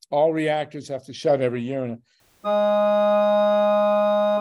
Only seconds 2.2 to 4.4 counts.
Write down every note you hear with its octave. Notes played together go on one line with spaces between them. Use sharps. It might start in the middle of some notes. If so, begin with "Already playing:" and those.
G#3 D#6